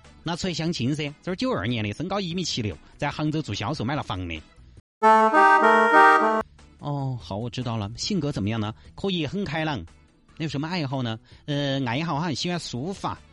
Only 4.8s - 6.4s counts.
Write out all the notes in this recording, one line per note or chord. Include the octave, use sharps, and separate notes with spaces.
A3 A4
D#4 G4
A3 A#4
D#4 G4
A3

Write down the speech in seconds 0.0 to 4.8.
那出来相亲噻。这是九二年的，身高一米七六，在杭州做销售，买了房的。